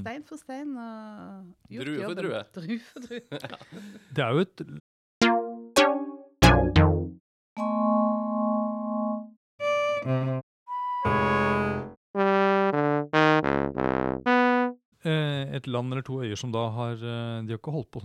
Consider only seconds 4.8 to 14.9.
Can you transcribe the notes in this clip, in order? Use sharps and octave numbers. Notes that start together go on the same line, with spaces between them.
A#3 F4
C#4 D4 G4 C#5 G#5
B1 F#2 B2 F3 D4 G#5
F2 D#3
A3 B3 D#5 G#5 C6 C#6
D5
C3
B5
F1 G#3 C#5
G3
D3
D#3
C#2
C2
B3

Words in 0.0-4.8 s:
stein for stein. Og gjort Drue for drue. Drue for drue. Det er jo et,